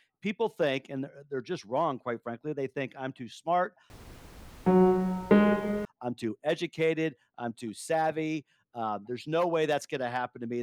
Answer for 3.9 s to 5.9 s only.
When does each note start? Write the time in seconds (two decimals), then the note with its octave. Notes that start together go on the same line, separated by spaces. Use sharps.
4.66 F#3
5.31 G#3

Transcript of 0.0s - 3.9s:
People think, and they're, they're just wrong, quite frankly. They think I'm too smart,